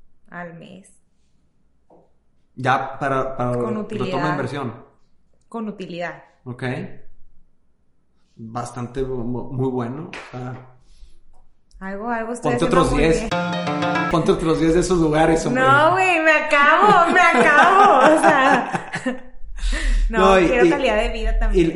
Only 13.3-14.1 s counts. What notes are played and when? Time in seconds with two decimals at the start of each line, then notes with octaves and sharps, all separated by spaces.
13.31 F3
13.52 D#5
13.67 D3
13.82 F3
13.95 E4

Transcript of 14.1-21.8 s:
ponte otros 10 de esos lugares, hombre. No, güey, me acabo, me acabo, o sea. No, No, y- quiero y- calidad de vida también.